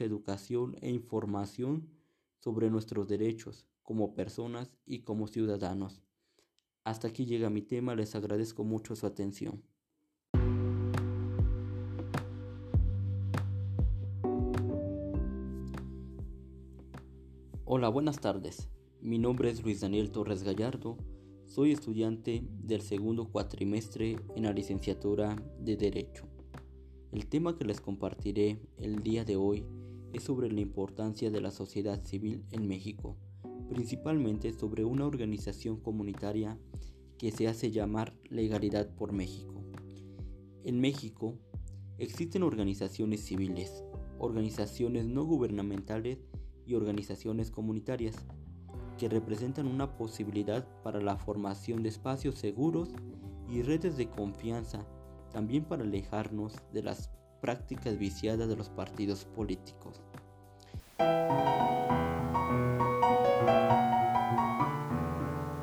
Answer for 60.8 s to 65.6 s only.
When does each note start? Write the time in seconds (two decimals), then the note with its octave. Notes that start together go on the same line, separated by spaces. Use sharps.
60.99 E3 E5 G5
61.30 C#3 A#5
61.38 G5
61.46 F#5 A#5
61.60 B3 F#5 A#5
61.89 E2 G5 B5
62.19 E2
62.34 A#5 C#6
62.50 B2
62.80 B3 A#5 C#6
63.02 F#5 A#5
63.10 B3
63.25 C#5
63.40 A#2
63.48 E5 G5
63.69 A#2 F#5 A#5
63.92 F#5 A#5
64.00 A#2
64.15 G5 B5
64.30 A#2
64.38 A#5 C#6
64.60 D3 B5 D6
64.90 E2
65.20 D3